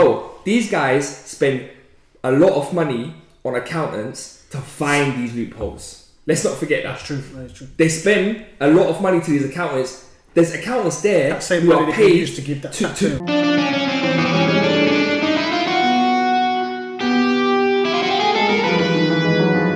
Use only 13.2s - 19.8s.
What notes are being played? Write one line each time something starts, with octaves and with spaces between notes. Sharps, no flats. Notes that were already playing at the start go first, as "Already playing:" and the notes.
Already playing: F3
D4
D4
C#4
C#4
C4
E3 C4
E3 B3
C4
G3 C#4
G#3 C#4
A3 D4
C#4
D4
D#4
E4
F4
F#4
B3
B3 G4
E4
F4
F#4
G4
A3 G#4
G#3 A4
G3 A#4
F3 B4
E3 B4
D#3
E3
G#3
F#3
F3